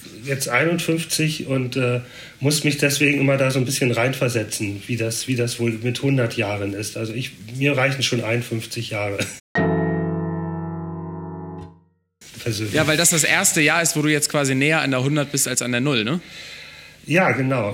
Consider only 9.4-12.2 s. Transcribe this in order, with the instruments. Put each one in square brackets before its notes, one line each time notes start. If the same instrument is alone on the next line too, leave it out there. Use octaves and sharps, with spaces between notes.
[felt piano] F#2 E3 A4 F5 A#6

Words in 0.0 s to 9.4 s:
jetzt 51 und äh, muss mich deswegen immer da so ein bisschen reinversetzen, wie das, wie das wohl mit 100 Jahren ist. Also ich, mir reichen schon 51 Jahre